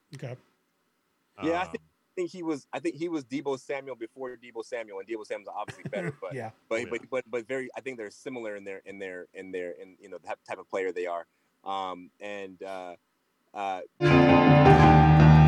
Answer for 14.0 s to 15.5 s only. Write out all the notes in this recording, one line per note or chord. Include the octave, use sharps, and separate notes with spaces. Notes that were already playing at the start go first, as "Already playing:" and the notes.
Already playing: D3 F4
F2
F2
D3
D#2 G4
D#2
D#3
D#2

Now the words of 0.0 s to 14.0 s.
Okay. Yeah, I Um, think- I think he was. I think he was Deebo Samuel before Deebo Samuel, and Deebo Samuel's obviously better. But yeah. but, Oh, yeah. but but but very. I think they're similar in their in their in their in you know the type- type of player they are. Um and uh uh